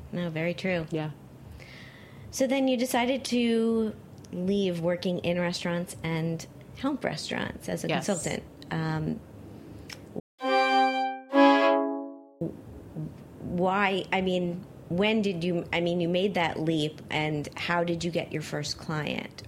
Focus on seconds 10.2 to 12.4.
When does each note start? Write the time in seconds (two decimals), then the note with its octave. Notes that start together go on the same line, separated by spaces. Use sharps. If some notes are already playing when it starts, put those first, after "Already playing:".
10.42 C4 G4 G5
11.32 C#4 E4 G#4